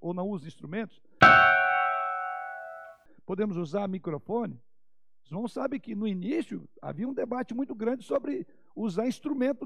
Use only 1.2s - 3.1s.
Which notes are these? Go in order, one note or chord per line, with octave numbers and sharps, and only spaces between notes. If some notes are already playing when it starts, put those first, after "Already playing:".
C#5 E5 F#5 G5